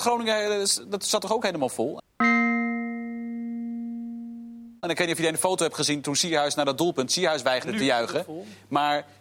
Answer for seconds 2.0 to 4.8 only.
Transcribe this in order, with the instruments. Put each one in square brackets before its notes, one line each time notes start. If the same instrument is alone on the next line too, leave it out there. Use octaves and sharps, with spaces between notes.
[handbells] A#3 A#6 C7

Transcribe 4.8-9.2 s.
En ik weet niet of je een foto hebt gezien toen Sierhuis naar dat doelpunt. Sierhuis weigerde Nu te juichen. Maar